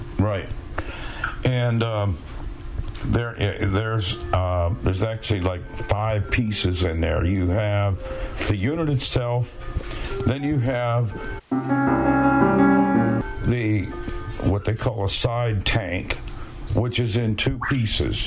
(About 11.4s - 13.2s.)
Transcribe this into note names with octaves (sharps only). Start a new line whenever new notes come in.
C3
C#4
C2
C#4
C#4
G3
C#4
C#4
A#2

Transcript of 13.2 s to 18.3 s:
the what they call a side tank, which is in two pieces.